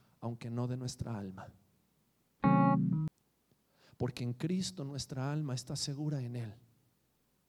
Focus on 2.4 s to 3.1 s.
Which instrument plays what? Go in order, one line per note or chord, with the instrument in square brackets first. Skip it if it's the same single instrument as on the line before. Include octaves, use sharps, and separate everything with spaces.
[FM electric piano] C3 D#3 F#3 A3 C4 [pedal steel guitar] C#4
[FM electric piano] D#3